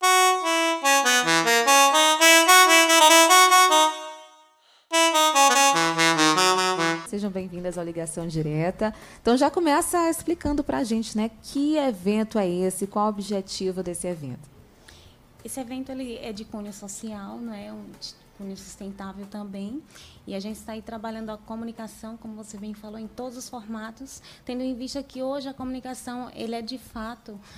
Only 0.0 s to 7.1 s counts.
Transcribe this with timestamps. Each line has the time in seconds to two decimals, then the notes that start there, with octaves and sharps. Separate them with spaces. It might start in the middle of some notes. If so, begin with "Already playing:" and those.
0.03 F#4
0.43 E4
0.84 C#4
1.05 B3
1.25 E3
1.45 A#3
1.66 C#4
1.93 D#4
2.21 E4
2.48 F#4
2.68 E4
2.89 E4
3.00 D#4
3.09 E4
3.30 F#4
3.50 F#4
3.71 D#4
4.93 E4
5.14 D#4
5.35 C#4
5.50 B3
5.55 C#4
5.75 E3
5.96 E3
6.16 D#3
6.36 F#3
6.57 F#3
6.77 E3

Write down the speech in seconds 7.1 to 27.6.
Sejam bem-vindas ao Ligação Direta. Então já começa explicando pra gente, né, que evento é esse, qual o objetivo desse evento. Esse evento ele é de cunho social, não é? Um cunho sustentável também. E a gente está aí trabalhando a comunicação, como você bem falou, em todos os formatos, tendo em vista que hoje a comunicação ele é de fato